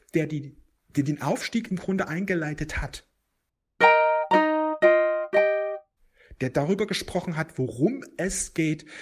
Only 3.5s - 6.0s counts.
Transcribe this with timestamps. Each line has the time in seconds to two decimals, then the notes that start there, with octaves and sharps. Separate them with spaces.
3.80 A#4 D#5 G5 A#5
4.31 D#4 A#4 D#5 A#5
4.82 F4 D#5 G5
5.33 G4 D#5 G5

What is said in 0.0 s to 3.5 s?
der, die, der den Aufstieg im Grunde eingeleitet hat,